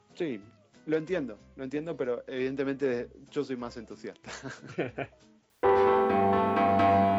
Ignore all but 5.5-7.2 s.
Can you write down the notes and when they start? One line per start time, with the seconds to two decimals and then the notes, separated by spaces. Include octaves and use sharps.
5.63 A3 G4 B4
5.87 A3
6.10 G2
6.33 A3
6.56 G2
6.79 G2